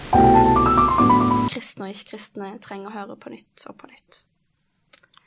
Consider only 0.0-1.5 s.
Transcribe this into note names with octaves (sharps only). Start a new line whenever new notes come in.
C2 B2 A3 C4 G5
G5
A5
A5
D6
E6
D6
C6
A2 F#3 B3 D4 D6
B5
D6
B5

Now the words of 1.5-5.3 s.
kristne og ikke-kristne trenger å høre på nytt og på nytt.